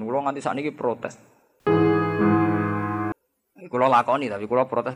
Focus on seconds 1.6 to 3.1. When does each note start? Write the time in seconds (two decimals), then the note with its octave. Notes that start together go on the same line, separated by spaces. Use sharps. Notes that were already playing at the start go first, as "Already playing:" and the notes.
1.67 G#2 E3 G#3 G#4
2.19 G#2 E3 G#3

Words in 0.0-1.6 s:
kalau nganti saat ini protes.